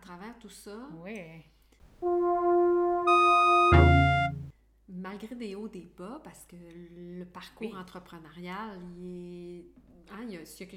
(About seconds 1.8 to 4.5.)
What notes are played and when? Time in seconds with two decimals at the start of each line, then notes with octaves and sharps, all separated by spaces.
2.03 F4
3.07 D#6
3.72 E2 C#3 F5